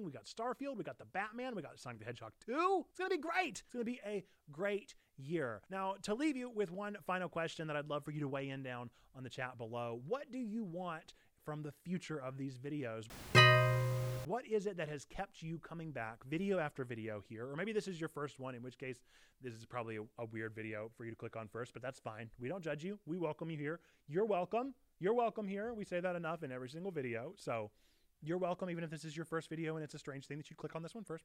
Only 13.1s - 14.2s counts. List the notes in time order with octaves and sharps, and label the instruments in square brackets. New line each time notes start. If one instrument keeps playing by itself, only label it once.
[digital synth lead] B2 [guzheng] C5 D#5 B5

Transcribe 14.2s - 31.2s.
What is it that has kept you coming back video after video here? Or maybe this is your first one, in which case this is probably a, a, weird video for you to click on first, but that's fine. We don't judge you. We welcome you here. You're welcome. You're welcome here. We say that enough in every single video. So you're welcome, even if this is your first video and it's a strange thing that you click on this one first.